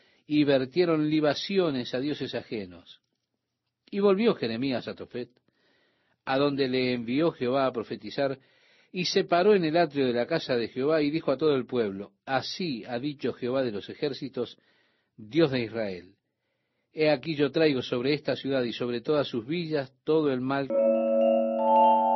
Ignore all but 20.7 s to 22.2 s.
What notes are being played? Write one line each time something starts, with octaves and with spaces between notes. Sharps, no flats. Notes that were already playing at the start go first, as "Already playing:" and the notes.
Already playing: A#3 E4 C#5
E5
F5
E5
F5
A5
G5
F5
G5